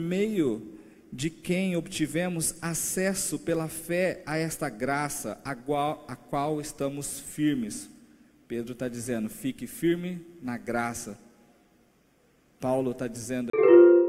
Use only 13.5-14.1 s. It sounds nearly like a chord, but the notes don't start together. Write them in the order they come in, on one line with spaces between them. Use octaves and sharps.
A4 G4 B4 F4 C5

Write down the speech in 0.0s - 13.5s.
meio de quem obtivemos acesso pela fé a esta graça, a qual, a qual estamos firmes. Pedro está dizendo: fique firme na graça Paulo está dizendo